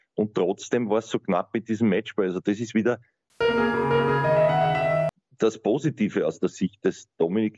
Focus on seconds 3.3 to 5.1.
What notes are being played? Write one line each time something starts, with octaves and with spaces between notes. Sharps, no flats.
A#4
A#3
G#4
C#3
A#4
C#3
G#4
D#3 D#5
E5
D#3 F#5
E5
D#3 E5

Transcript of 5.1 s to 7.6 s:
das Positive aus der Sicht des Dominik.